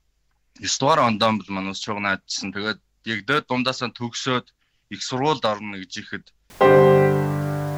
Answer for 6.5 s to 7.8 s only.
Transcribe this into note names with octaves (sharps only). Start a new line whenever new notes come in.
G2 D3 G4 C5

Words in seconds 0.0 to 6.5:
9 дугаар онд бол манай ус чуг наадсан. Тэгээд яг дээд дундаасаа төгсөөд их сургуульд орно гэж ихэд